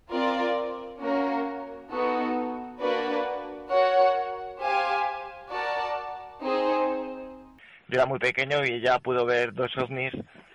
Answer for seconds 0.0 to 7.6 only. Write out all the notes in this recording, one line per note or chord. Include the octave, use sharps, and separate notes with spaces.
C4 F4 A#4 D5
A#3 C#4 F#4 A#4
B3 D#4 F#4 A4
A#3 D4 F#4 B4 D5
F#4 A#4 C#5 F#5
G4 C5 F5 G#5
F#4 A#4 D5 F#5 A5
C4 D#4 G#4 C5